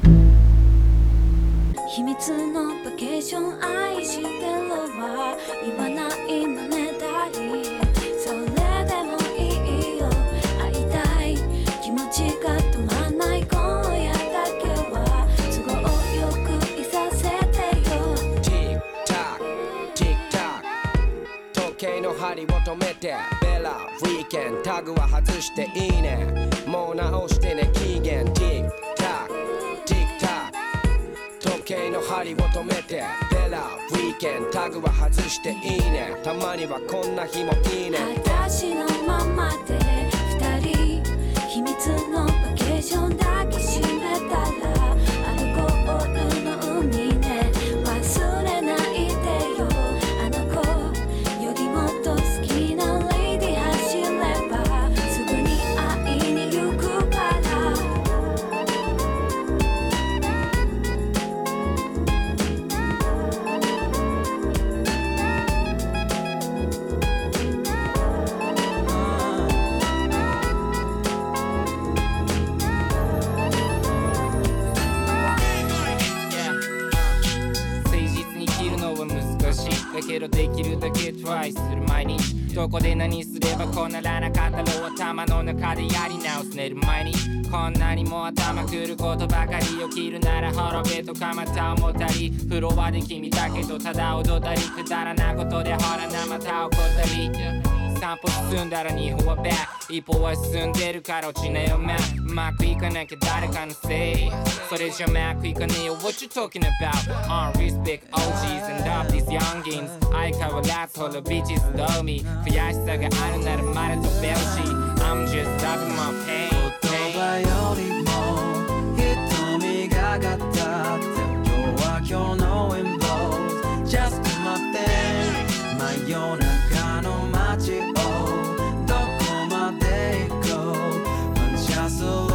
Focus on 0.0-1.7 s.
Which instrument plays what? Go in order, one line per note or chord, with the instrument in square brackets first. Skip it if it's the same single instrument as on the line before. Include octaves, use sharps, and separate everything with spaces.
[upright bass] A1 E3